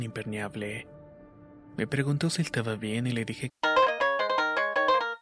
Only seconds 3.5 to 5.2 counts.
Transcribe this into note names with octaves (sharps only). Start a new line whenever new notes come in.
D#3 A#4
C5
F#3
A#3 D#5
C#3 C#5
G#3 C5
C5
D#3 A#4
G#3 C#5
D#3 C#5
C5
A#3
A#4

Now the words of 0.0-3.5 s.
impermeable. Me preguntó si estaba bien y le dije